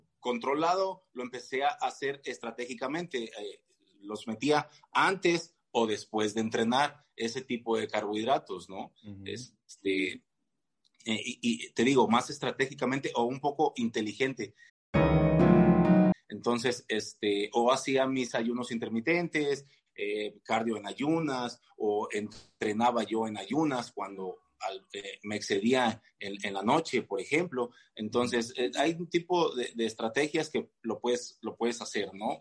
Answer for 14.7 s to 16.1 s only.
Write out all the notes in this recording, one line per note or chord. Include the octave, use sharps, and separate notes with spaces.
C#2 D#3 E3 C#5 D#5 C#7
A2 C3 F3 F#3
F#3 D#4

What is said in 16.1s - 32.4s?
Entonces, este, o hacía mis ayunos intermitentes, eh, cardio en ayunas, o entrenaba yo en ayunas cuando eh, me excedía en, la noche, por ejemplo. Entonces, hay un tipo de, estrategias que lo puedes, lo puedes hacer, ¿no?